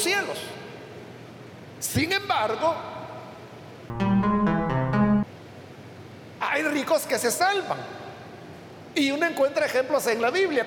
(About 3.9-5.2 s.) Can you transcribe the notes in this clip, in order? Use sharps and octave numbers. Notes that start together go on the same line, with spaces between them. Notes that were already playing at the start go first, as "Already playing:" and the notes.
Already playing: A#2
G3
G#3
E3
C3
G#3